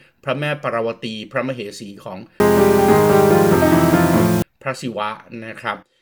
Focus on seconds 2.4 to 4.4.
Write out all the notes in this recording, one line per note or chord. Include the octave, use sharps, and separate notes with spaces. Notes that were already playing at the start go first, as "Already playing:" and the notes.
Already playing: F2 C3 F3 G#3 G#4
G3 G4
G4
G#2 D#3 G#3 G#4
G3 G4
F3 F4
F2 C3 F3
D#4
E3 E4
F3 F4
A2
F3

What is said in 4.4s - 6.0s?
พระศิวะนะครับ